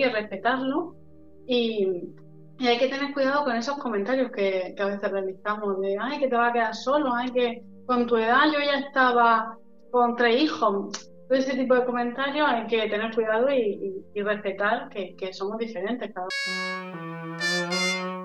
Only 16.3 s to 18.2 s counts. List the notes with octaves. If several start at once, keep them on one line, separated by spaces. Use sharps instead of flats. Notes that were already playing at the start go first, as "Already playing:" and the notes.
Already playing: C#5
F#3
E3
F3 D5
F#3 F5